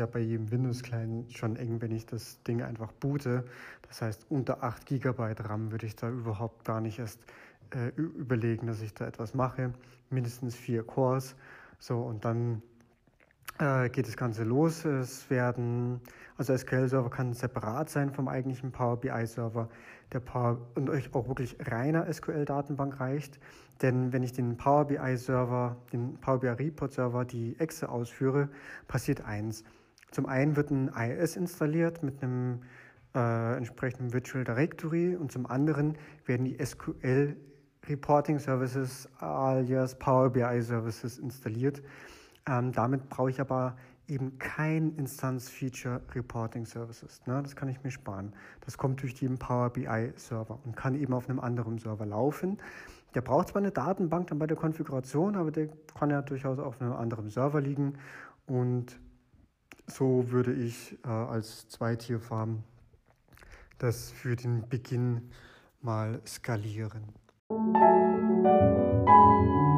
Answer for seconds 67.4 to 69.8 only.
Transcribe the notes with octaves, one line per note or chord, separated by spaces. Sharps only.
A3
F#3
A5
F#3 E5 G#5
A3
A3
F#3
G#3 D5 F#5
F#2
B3
F#2
G#3 G#5 B5
F#2
F#2
D3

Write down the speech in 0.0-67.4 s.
bei jedem Windows-Client schon eng, wenn ich das Ding einfach boote. Das heißt, unter 8 GB RAM würde ich da überhaupt gar nicht erst äh, überlegen, dass ich da etwas mache. Mindestens vier Cores. So, und dann geht das Ganze los. Es werden, also SQL-Server kann separat sein vom eigentlichen Power BI-Server, der Power und euch auch wirklich reiner SQL-Datenbank reicht. Denn wenn ich den Power BI-Server, den Power BI Report-Server, die Exe ausführe, passiert eins. Zum einen wird ein IIS installiert mit einem äh, entsprechenden Virtual Directory und zum anderen werden die SQL Reporting Services alias Power BI Services installiert. Ähm, damit brauche ich aber eben kein Instanz-Feature Reporting Services. Ne? Das kann ich mir sparen. Das kommt durch den Power BI Server und kann eben auf einem anderen Server laufen. Der braucht zwar eine Datenbank dann bei der Konfiguration, aber der kann ja durchaus auf einem anderen Server liegen. Und so würde ich äh, als Zweitierfarm das für den Beginn mal skalieren.